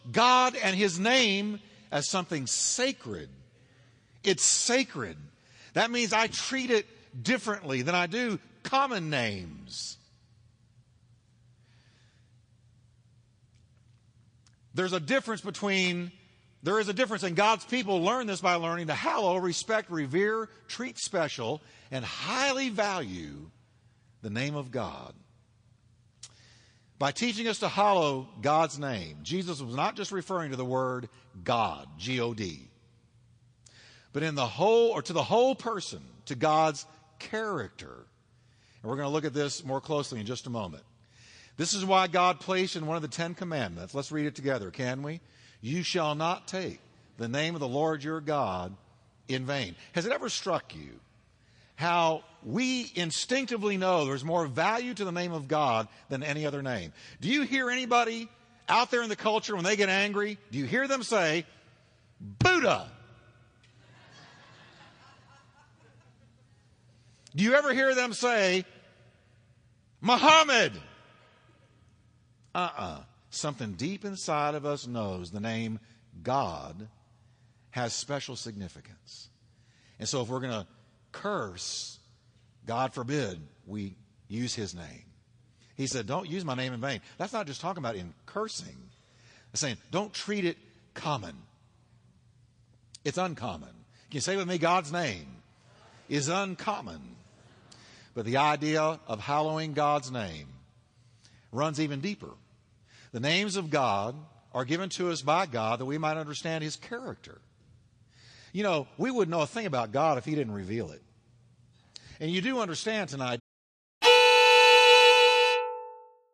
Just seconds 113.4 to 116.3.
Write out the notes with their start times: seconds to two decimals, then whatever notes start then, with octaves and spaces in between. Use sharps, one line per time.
114.02 A4 B4